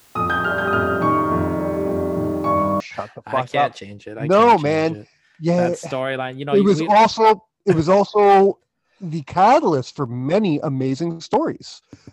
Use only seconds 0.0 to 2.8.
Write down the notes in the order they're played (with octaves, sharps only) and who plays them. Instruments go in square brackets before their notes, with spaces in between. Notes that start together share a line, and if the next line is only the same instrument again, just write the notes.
[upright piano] F2 D#6
G6
G3 F6
G6
D#6
F2 F6
D#3 C#6
F2
G3
F2
D#3
G2 C#6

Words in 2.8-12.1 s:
Shut the fuck up. I can't up. change it. I No, man. it. Yeah, That storyline. You know, it was we- also it was also the catalyst for many amazing stories.